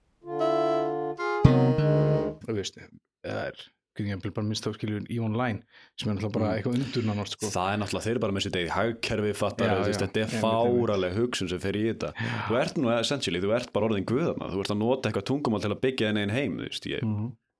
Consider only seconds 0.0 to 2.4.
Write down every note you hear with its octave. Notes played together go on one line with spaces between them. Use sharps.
D3 F4
E4
F4 G#4
C3 D#3 F#3 B3
D2 D3 G#3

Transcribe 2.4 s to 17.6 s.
þú veist, það er ég bara minnst á skiljun í online sem er náttúrulega bara Mm. eitthvað undur sko. það er náttúrulega, þeir eru bara með sér degi hagkerfi fattar, Já, já, þetta er fáraleg hugsun sem fer í þetta þú ert nú essentially, þú ert bara orðin guðarna þú ert að nota eitthvað tungumál til að byggja þenni einn heim þú veist, ég, mm.